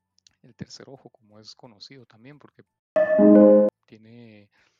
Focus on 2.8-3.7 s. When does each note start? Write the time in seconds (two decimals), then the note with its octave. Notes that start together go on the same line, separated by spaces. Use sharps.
2.96 D#5
3.18 G#3 D#4
3.35 C5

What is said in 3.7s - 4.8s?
tiene